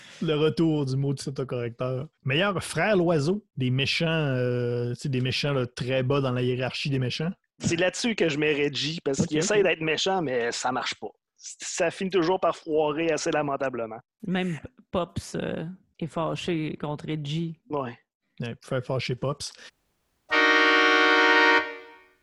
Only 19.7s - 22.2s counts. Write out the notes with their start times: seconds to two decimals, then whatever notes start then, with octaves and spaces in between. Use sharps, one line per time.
20.31 D4 D#4 F#4 A#4